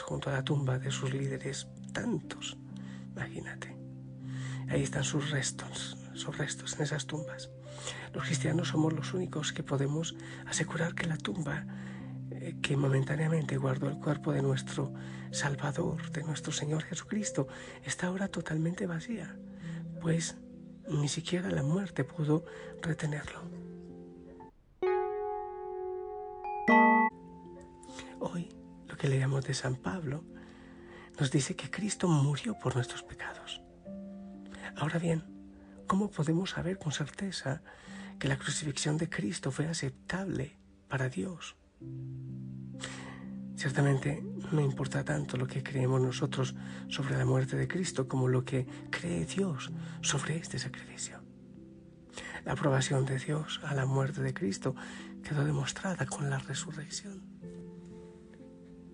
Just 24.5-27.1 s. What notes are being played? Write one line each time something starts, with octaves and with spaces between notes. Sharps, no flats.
F#4 G#4
G#5
G#3 A#3 D#5 A5 C#6 B6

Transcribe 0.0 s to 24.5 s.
junto a la tumba de sus líderes, tantos, imagínate. Ahí están sus restos, sus restos en esas tumbas. Los cristianos somos los únicos que podemos asegurar que la tumba eh, que momentáneamente guardó el cuerpo de nuestro Salvador, de nuestro Señor Jesucristo, está ahora totalmente vacía, pues ni siquiera la muerte pudo retenerlo.